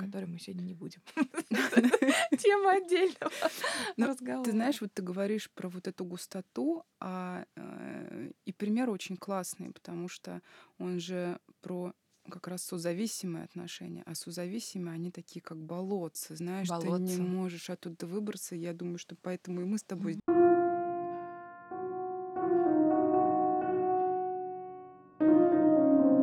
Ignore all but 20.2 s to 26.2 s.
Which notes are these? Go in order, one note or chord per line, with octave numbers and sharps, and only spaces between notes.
F4
F#4
F#4
F4
D#4
F#4
F#4
F#4
D#4
F4
D#4
C#4
C4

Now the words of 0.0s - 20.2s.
о котором мы сегодня не будем. Тема отдельного Ну, разговора. Ты знаешь, вот ты говоришь про вот эту густоту, а, э, и пример очень классный, потому что он же про как раз созависимые отношения, а созависимые, они такие как болотцы, знаешь, ты не можешь оттуда выбраться. Я думаю, что поэтому и мы с тобой Мгм.